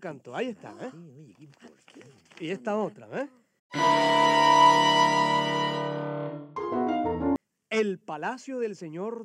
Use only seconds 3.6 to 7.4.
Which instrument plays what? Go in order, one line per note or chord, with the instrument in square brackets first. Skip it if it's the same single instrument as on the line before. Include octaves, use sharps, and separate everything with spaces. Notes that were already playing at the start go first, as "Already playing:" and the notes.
[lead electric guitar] D3 E4 [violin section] A#4 B5
[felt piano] F4 G#4 C6
B3 E4 F#4
D#4 F5
E2 A4 A#5
C#4 D4 F4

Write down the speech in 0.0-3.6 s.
cantó, ahí está. ¿eh? Y esta otra, ¿eh?